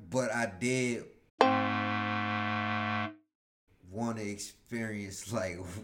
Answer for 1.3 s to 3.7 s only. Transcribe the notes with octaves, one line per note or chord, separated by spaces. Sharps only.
G#2 A3 C4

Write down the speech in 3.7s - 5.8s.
want to experience like